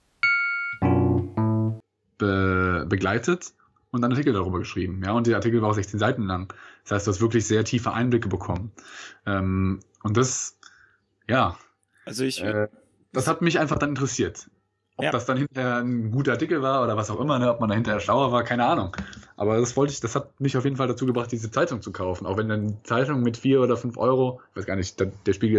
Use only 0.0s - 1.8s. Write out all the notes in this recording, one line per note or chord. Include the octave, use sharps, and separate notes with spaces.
F6 C#7
F#2 B2 D4 F4
A2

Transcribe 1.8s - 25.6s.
be begleitet und dann Artikel darüber geschrieben, ja, und der Artikel war auch 16 Seiten lang. Das heißt, du hast wirklich sehr tiefe Einblicke bekommen. Ähm, und das, ja, also ich, äh, das hat mich einfach dann interessiert. Ob ja. das dann hinterher ein guter Artikel war oder was auch immer, ne, ob man da hinterher schlauer war, keine Ahnung. Aber das wollte ich, das hat mich auf jeden Fall dazu gebracht, diese Zeitung zu kaufen. Auch wenn dann Zeitung mit vier oder fünf Euro, ich weiß gar nicht, der Spiegel